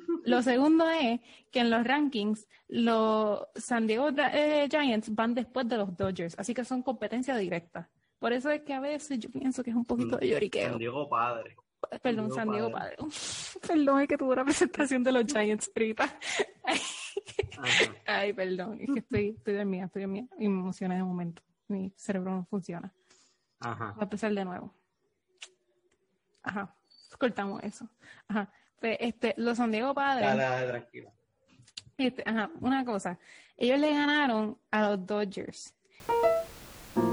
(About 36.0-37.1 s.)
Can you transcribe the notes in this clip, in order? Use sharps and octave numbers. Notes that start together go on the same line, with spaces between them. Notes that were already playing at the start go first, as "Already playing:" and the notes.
A#4
E5
A2 F3 A#3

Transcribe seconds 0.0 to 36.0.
Lo segundo es que en los rankings los San Diego eh, Giants van después de los Dodgers, así que son competencia directa. Por eso es que a veces yo pienso que es un poquito de lloriqueo. San Diego padre. Perdón, Diego San Diego Padre. Padre. Perdón, es que tuvo una presentación de los Giants ahorita. Ay, perdón, es que estoy, estoy dormida, estoy dormida y me emocioné de momento. Mi cerebro no funciona. Ajá. Voy a empezar de nuevo. Ajá, cortamos eso. Ajá, pues, este, los San Diego Padres, Dale, dale, tranquila. este, ajá, una cosa, ellos le ganaron a los Dodgers.